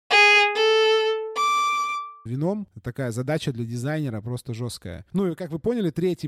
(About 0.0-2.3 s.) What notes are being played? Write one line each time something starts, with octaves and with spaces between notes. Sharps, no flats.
G#4
A4
D6